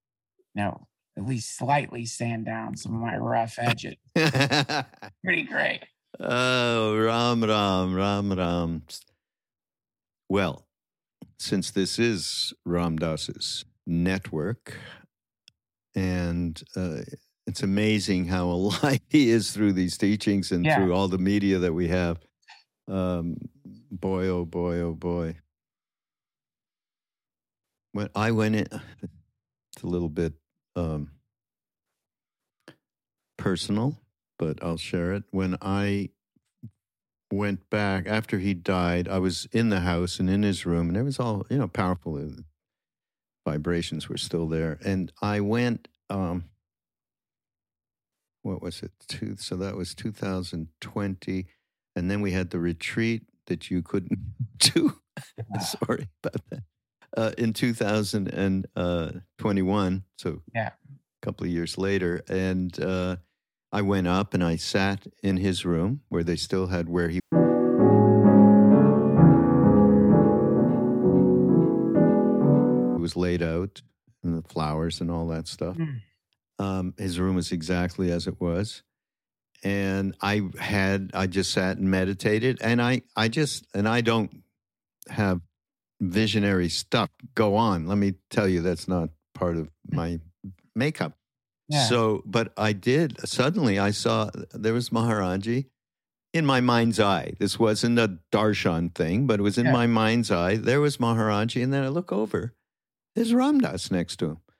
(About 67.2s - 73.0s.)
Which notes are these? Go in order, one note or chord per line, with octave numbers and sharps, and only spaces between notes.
E3 B3 D4 F#4
A2 G#3 C#4 F#4
G#2 G#3 C#4
C#3 F#3 A3 D4
E2 C#3 E3 B3
G#2 E3 G#3
C#3 E3 A3 D4 F#4
B2 A3 D4 F#4
F#2 C#3 F#3 B3 F#4
E3 A3 E4
E3 G#3 B3 D4 F#4
D3 F#3 B3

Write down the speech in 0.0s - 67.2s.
you know, at least slightly sand down some of my rough edges. Pretty great. Oh, Ram Ram, Ram Ram. Well, since this is Ram Dass's network, and uh, it's amazing how alive he is through these teachings and Yeah. through all the media that we have. Um, boy, oh boy, oh boy. When I went in, it's a little bit um, personal, but I'll share it. When I went back after he died, I was in the house and in his room, and it was all you know powerful. Vibrations were still there, and I went. Um, what was it? Two, so that was 2020, and then we had the retreat that you couldn't do. Sorry about that. Uh, in 2021, so Yeah. a couple of years later, and uh, I went up and I sat in his room where they still had where he